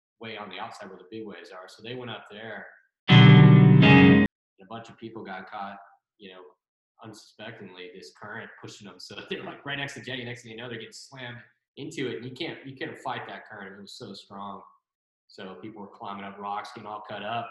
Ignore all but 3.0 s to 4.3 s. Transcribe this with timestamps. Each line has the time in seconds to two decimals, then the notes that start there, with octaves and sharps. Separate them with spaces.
3.09 B2 D3 D#3 F#3 G3
3.82 F#2 C#3 G#3 A#3 C#4 D#4